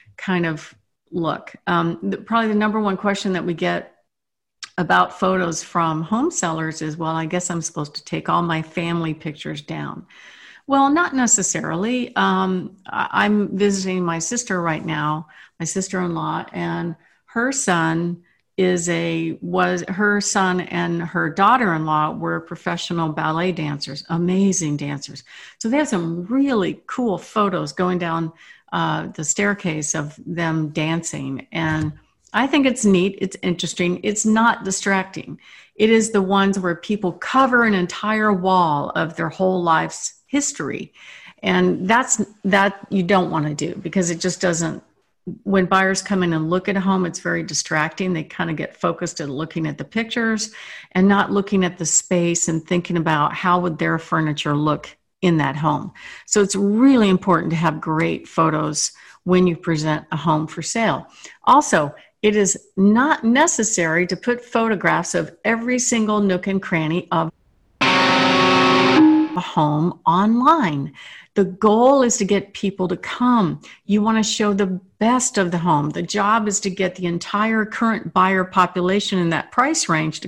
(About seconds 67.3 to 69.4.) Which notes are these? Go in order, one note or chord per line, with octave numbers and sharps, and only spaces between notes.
C3 F#3
D#4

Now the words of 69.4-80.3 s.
a home online. The goal is to get people to come. You want to show the best of the home. The job is to get the entire current buyer population in that price range to